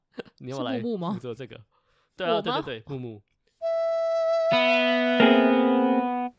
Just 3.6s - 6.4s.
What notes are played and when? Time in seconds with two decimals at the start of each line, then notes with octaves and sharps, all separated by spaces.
3.62 E5
4.53 B3
5.20 A#3 C4 G#4